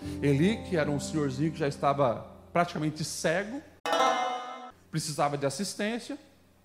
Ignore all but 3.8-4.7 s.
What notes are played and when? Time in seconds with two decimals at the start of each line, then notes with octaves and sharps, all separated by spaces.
3.86 E3
3.92 E4
3.99 C4
4.06 B3